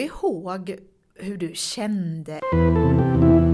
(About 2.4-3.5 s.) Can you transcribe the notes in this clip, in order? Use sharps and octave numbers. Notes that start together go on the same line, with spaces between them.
C5
E2 B4
A4
C3
G4
E2
E4